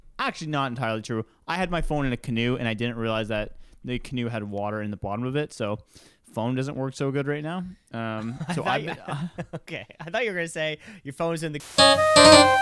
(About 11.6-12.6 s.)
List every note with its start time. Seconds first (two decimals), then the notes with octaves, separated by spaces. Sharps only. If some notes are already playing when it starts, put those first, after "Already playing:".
11.79 C#4 D#5
11.97 D#5
12.16 D4 C5
12.25 D#4
12.32 D4
12.36 G5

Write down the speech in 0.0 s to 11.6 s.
Actually, not entirely true. I had my phone in a canoe, and I didn't realize that the canoe had water in the bottom of it. So, phone doesn't work so good right now. Um, so you- been, okay, I thought you were gonna say your phone's in the